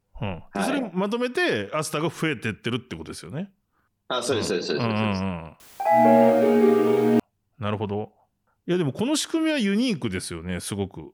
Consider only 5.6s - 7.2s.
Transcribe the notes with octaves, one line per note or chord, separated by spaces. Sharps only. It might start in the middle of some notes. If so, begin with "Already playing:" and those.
G5
B2 A#3 D#4 E5 G#5
A#4 C#5
G#4
G4
G#4